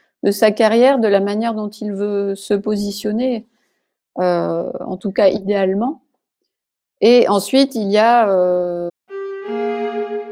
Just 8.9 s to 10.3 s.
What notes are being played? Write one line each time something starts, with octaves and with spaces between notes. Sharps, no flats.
G4
A#3 G#4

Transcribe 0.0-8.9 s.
de, sa carrière, de la manière dont il veut se positionner, en tout cas idéalement. Et ensuite, il y a